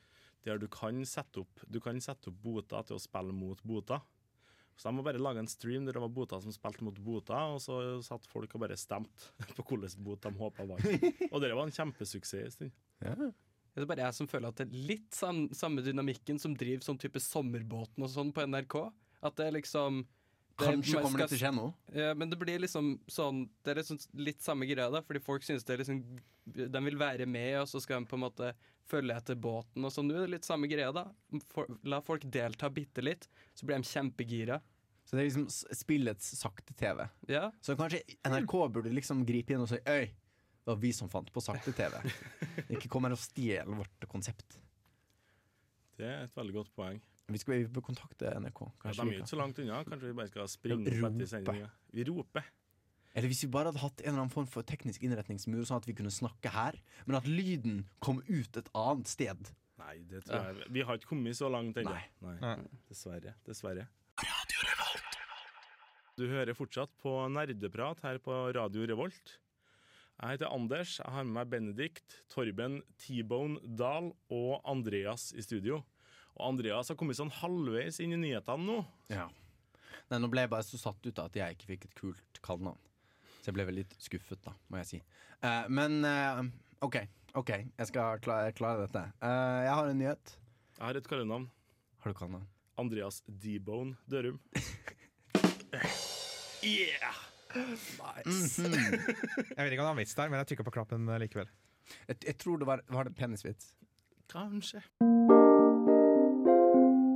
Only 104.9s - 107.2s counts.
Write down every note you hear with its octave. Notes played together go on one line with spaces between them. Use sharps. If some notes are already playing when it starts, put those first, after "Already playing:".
A#3
D4 G4 A#4 D#5
A#3
D4 G4 A#4 D#5
C4
F4 G#4 C5 F5
C4